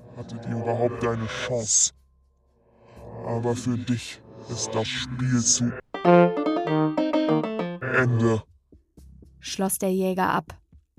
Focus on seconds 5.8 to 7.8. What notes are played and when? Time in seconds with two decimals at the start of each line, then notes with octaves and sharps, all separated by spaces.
5.94 G4
6.05 F3 F4 A4
6.37 D4
6.46 D#4
6.56 F4
6.67 D#3 D#4 G4
6.97 C4 D#4
7.13 C4 D#4
7.29 D#3 A#3
7.43 A3
7.59 F3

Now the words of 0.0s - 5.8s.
hattet ihr überhaupt eine Chance. Aber für dich ist das Spiel zu